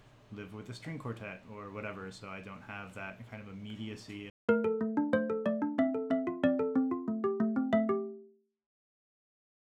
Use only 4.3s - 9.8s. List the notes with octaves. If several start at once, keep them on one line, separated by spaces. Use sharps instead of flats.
A3 A#4
A4
A3
D4
A3 C5
A4
A3 D5
D4
C4 E5
A4
C4 E5
F4
C4 D5
A4
C4
F4
A3
G4
A3
C4
A3 E5
G4